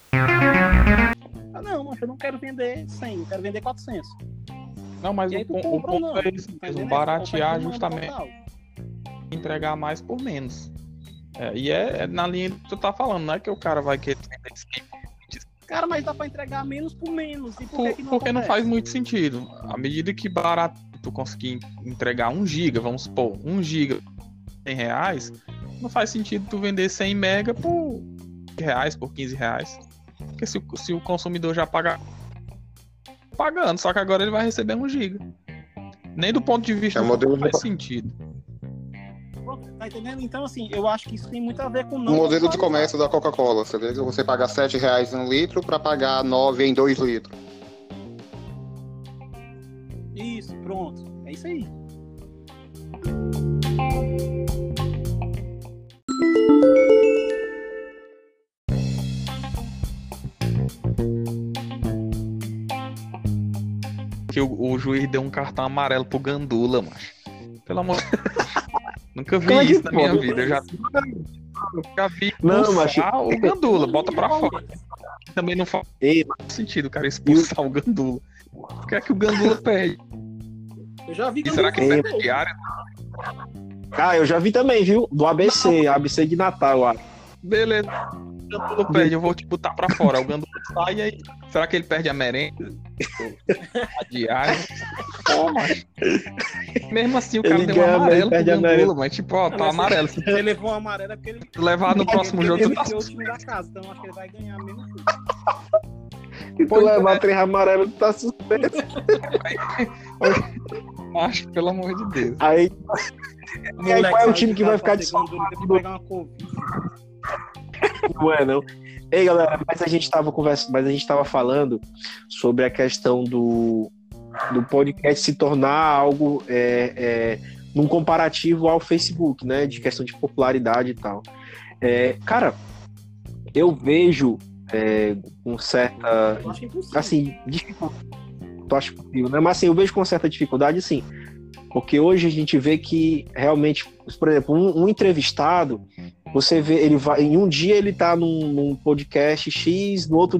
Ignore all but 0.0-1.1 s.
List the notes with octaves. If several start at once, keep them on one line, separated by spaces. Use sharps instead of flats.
C3
F4
C#4
F#3
B1
G#3
A#3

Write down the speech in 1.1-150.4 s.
Ah, não, mas eu não quero vender 100, eu quero vender 400. Não, mas o, aí tu pon- o compra ou ponto não? é Tá mesmo, baratear justamente, entregar mais por menos. É, e é, é na linha que tu tá falando, não é que o cara vai querer vender 100 Cara, mas dá pra entregar menos por menos. E por, Por- que, não porque não acontece? faz muito sentido. À medida que barato tu conseguir entregar 1 giga, vamos supor, 1 giga 100 reais, não faz sentido tu vender 100 mega por 20 reais, por 15 reais. Porque se, o- se o consumidor já paga pagando, só que agora ele vai receber 1 giga. Nem do ponto de vista É modelo faz de- sentido. Tá entendendo? Então, assim, eu acho que isso tem muito a ver com O modelo de comércio da Coca-Cola, você paga 7 reais em um litro para pagar 9 em 2 litros. Isso, pronto. É isso aí. O, o juiz deu um cartão amarelo pro Gandula, mano. Pelo amor de Deus. Nunca vi Como é isso na minha vida. Eu já, eu já vi Não, macho. o Gandula, bota pra fora. Também não faz Ei, sentido, cara, expulsar o Gandula. O que é que o Gandula perde? Eu já vi E será que ele perde diária? Ah, eu já vi também, viu? Do ABC, ABC de Natal, eu acho. Beleza. O Gandula perde, eu vou te botar pra fora. O Gandula sai e aí. Será que ele perde a merenda? A diária? Pô, macho. Mesmo assim, o cara Ele deu um mas ele amarelo pro perde a Gandula, merenda. mas tipo, ó, tá Mas- amarelo. Se Ele levou um amarelo é porque ele. levar no próximo ele jogo, tu tá da casa, então acho que ele vai ganhar menos. Se tu levar é. três amarelos, tu tá suspenso. macho, pelo amor de Deus. Aí, E aí, qual é o time que vai ficar de segundo? Ele tem que pegar uma Covid. Não é, não. Ei, galera, mas a gente tava conversando, mas a gente tava falando sobre a questão do, do podcast se tornar algo é, é, num comparativo ao Facebook, né? De questão de popularidade e tal. É, cara, eu vejo é, com certa Eu acho impossível. assim, dificuldade. Tu acha possível, né? Mas assim, eu vejo com certa dificuldade, sim. Porque hoje a gente vê que realmente, por exemplo, um, um entrevistado, você vê, ele vai, em um dia ele tá num, num podcast X, no outro